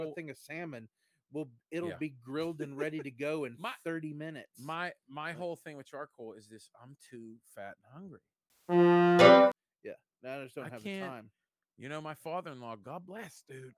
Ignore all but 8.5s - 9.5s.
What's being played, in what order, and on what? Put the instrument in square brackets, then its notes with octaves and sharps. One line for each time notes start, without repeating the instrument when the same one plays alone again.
[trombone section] F3
[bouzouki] G3 C4 B4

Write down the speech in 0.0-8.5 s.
a whole- thing of salmon. Well, it'll Yeah. be grilled and ready to go in My- 30 minutes. My my Like- whole thing with charcoal is this: I'm too fat and hungry.